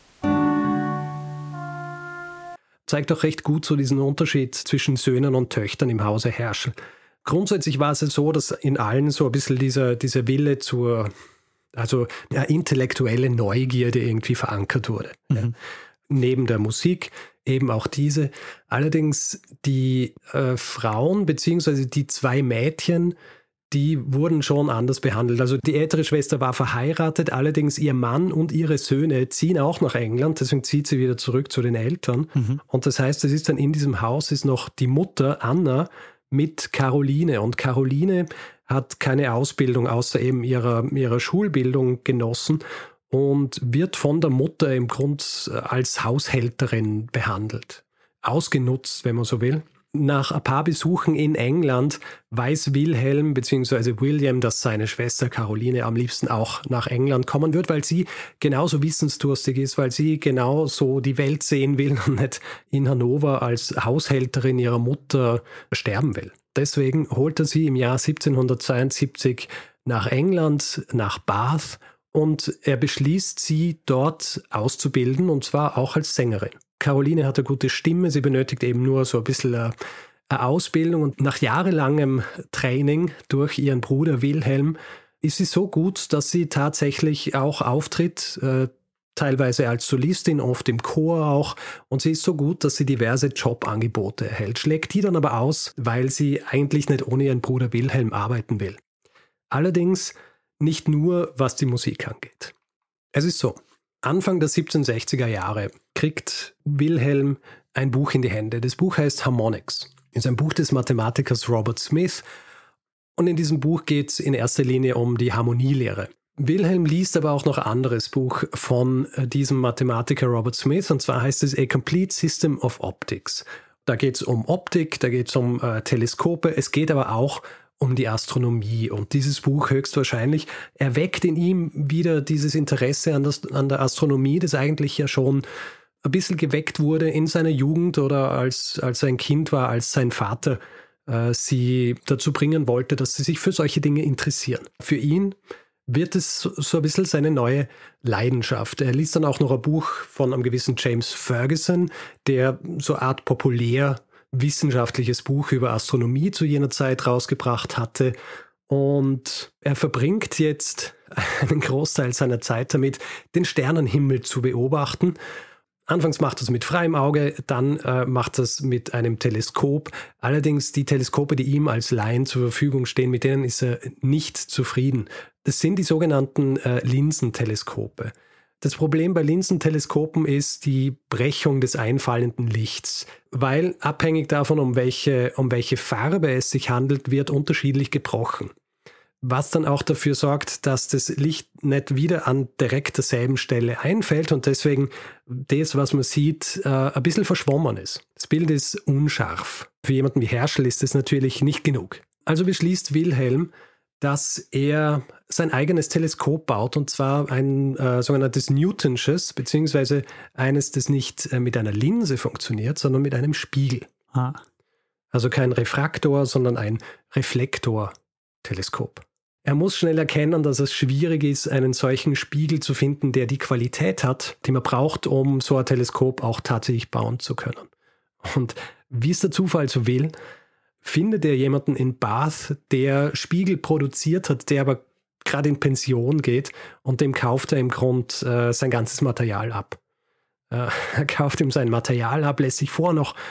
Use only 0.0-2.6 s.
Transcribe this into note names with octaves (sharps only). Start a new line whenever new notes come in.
D#3 G#3 D4 F#4
D3
F4